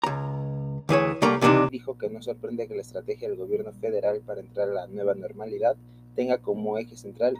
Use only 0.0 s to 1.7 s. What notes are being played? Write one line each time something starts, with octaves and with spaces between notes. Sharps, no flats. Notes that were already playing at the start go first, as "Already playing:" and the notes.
C#2 A#5
D2 E3 G#4 C#5
C2 G3 A3 A#3 A#5
C#2 C3 E3 A3 D4 D#4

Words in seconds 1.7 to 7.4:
dijo que no sorprende que la estrategia del gobierno federal para entrar a la nueva normalidad tenga como eje central